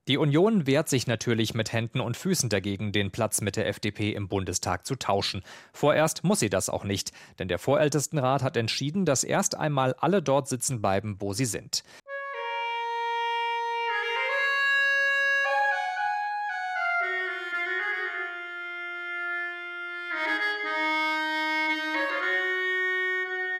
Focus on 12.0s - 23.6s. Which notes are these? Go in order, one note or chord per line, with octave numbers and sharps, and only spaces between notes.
C#5
A#4
G#4
A#4
C5
C#5
G#5
F#5
G#5
F#5
F5
F#4
F4
F4
F#4
G#4
F#4
F4
D#4
G#4
G#4
D#4
D#4
C#5
F4
F#4
F#4